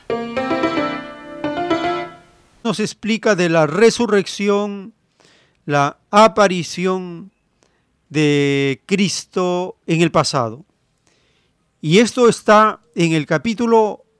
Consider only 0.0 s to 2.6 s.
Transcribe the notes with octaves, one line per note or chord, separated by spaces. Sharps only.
A#3
C4
E4
E4
D4
D4
F4
E4
F4